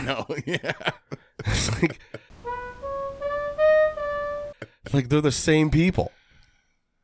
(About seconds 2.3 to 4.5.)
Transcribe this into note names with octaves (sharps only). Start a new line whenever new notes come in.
B4
C#5
D5
D#5
D5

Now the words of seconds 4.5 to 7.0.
it's like they're the same people.